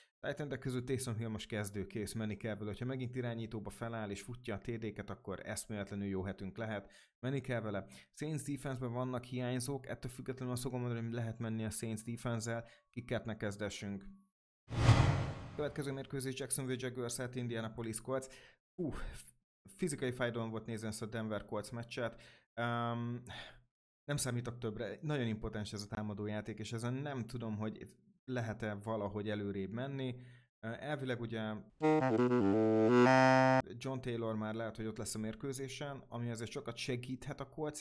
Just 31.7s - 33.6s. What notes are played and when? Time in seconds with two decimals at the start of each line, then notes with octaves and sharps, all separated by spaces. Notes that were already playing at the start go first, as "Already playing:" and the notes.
31.82 D#3
32.00 C3
32.11 A2
32.18 B2
32.29 B2
32.41 G2
32.53 A2
32.89 B2
33.06 C3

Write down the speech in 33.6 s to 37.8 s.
John Taylor már lehet, hogy ott lesz a mérkőzésen, ami azért sokat segíthet a Colts